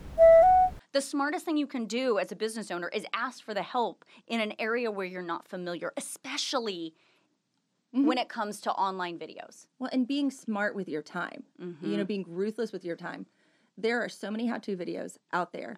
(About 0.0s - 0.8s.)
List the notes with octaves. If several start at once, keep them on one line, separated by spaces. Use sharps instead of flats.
E5
F#5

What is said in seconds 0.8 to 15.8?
The smartest thing you can do as a business owner is ask for the help in an area where you're not familiar, especially mm-hmm. when it comes to online videos. Well, and being smart with your time, mm-hmm. you know, being ruthless with your time. There are so many how to videos out there.